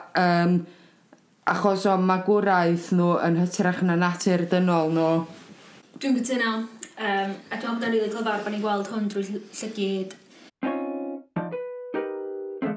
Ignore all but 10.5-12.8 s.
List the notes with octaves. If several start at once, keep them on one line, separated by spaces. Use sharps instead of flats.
C4 C#4 D#4 F4 C#5
F3 D#4 D5
B4
D#4 G4 A#4 B4
D3 F3 G#3 A3 C4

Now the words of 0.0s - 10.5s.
um, Achos o magwraeth nhw yn hytrach na natur dynol nhw. Dwi'n gytuno. Um, a dwi'n meddwl rili glyfar bod ni'n gweld hwn drwy llygyd